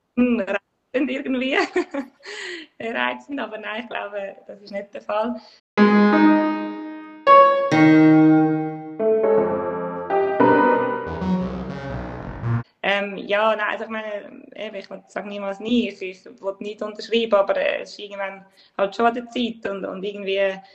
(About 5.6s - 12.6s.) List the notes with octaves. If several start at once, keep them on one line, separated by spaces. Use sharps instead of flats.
G#3
D#4
C#5
D#3
A3
G#3 A4 C#5
F2
G4 D#5
B2 G3 C4 D4 A#4 B4
E2
F#3
C2
C#3
B1
F#1
A#2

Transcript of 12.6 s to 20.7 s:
Ähm, ja, nein, also ich meine, ich sage niemals nie, ich, ich will nicht unterschreiben, aber äh, es ist irgendwann halt schon an der Zeit und, und irgendwie